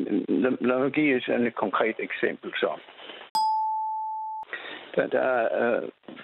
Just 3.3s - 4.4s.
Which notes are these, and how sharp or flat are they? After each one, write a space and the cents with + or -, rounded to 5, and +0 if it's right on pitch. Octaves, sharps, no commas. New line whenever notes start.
A5 -15